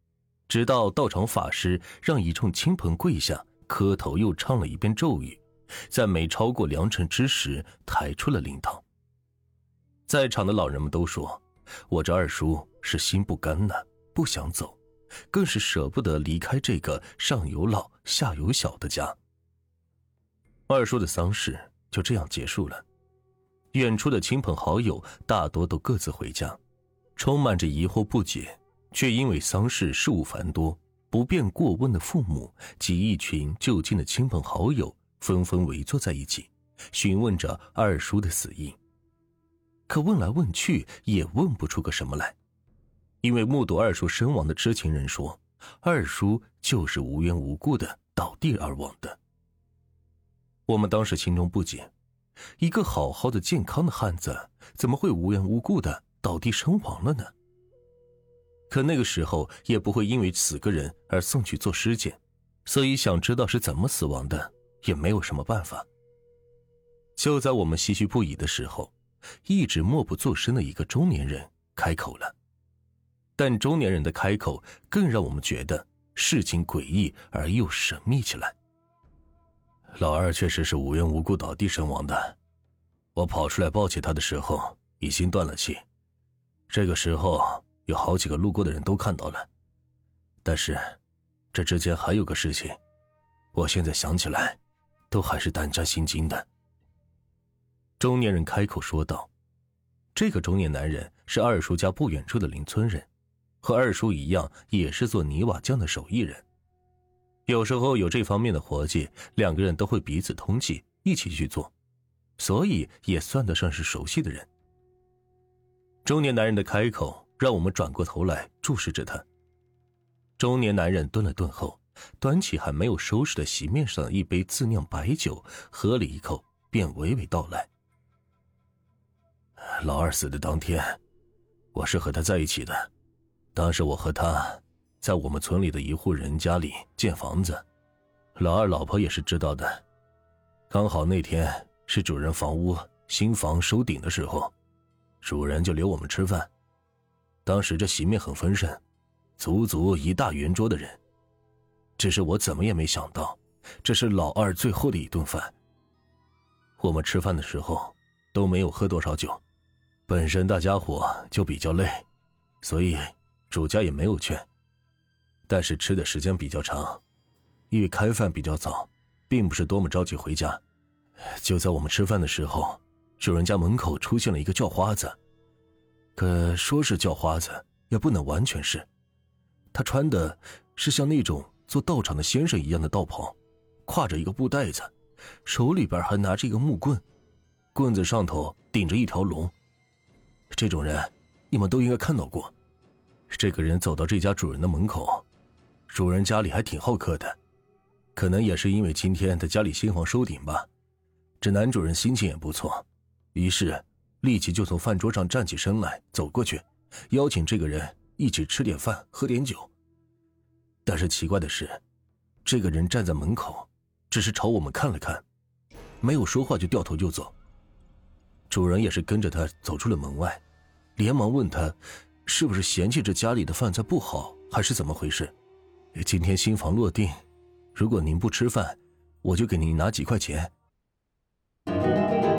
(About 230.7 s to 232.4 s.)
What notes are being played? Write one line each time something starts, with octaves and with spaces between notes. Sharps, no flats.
F#2 F3 G#3 D4 E4 F4
B2 D#3 D#4 F#4
G#3 E5
D#2 E3 A#4 G5
D#3 A3 E4 F4 G4 G#4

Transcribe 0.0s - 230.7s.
直到道场法师让一众亲朋跪下磕头，又唱了一遍咒语。在没超过良辰之时，抬出了灵堂。在场的老人们都说：“我这二叔是心不甘呐，不想走，更是舍不得离开这个上有老下有小的家。”二叔的丧事就这样结束了。远处的亲朋好友大多都各自回家，充满着疑惑不解，却因为丧事事务繁多，不便过问的父母及一群就近的亲朋好友。纷纷围坐在一起，询问着二叔的死因。可问来问去也问不出个什么来，因为目睹二叔身亡的知情人说，二叔就是无缘无故的倒地而亡的。我们当时心中不解，一个好好的健康的汉子，怎么会无缘无故的倒地身亡了呢？可那个时候也不会因为死个人而送去做尸检，所以想知道是怎么死亡的。也没有什么办法。就在我们唏嘘不已的时候，一直默不作声的一个中年人开口了。但中年人的开口更让我们觉得事情诡异而又神秘起来。老二确实是无缘无故倒地身亡的，我跑出来抱起他的时候已经断了气。这个时候有好几个路过的人都看到了，但是这之间还有个事情，我现在想起来。都还是胆战心惊的。中年人开口说道：“这个中年男人是二叔家不远处的邻村人，和二叔一样，也是做泥瓦匠的手艺人。有时候有这方面的活计，两个人都会彼此通气，一起去做，所以也算得上是熟悉的人。”中年男人的开口让我们转过头来注视着他。中年男人顿了顿后。端起还没有收拾的席面上的一杯自酿白酒，喝了一口，便娓娓道来：“老二死的当天，我是和他在一起的。当时我和他在我们村里的一户人家里建房子，老二老婆也是知道的。刚好那天是主人房屋新房收顶的时候，主人就留我们吃饭。当时这席面很丰盛，足足一大圆桌的人。”只是我怎么也没想到，这是老二最后的一顿饭。我们吃饭的时候都没有喝多少酒，本身大家伙就比较累，所以主家也没有劝。但是吃的时间比较长，因为开饭比较早，并不是多么着急回家。就在我们吃饭的时候，主人家门口出现了一个叫花子。可说是叫花子，也不能完全是。他穿的是像那种做道场的先生一样的道袍，挎着一个布袋子，手里边还拿着一个木棍，棍子上头顶着一条龙。这种人，你们都应该看到过。这个人走到这家主人的门口，主人家里还挺好客的，可能也是因为今天在家里新房收顶吧。这男主人心情也不错，于是立即就从饭桌上站起身来，走过去，邀请这个人一起吃点饭，喝点酒。但是奇怪的是，这个人站在门口，只是朝我们看了看，没有说话，就掉头就走。主人也是跟着他走出了门外，连忙问他，是不是嫌弃这家里的饭菜不好，还是怎么回事？今天新房落定，如果您不吃饭，我就给您拿几块钱，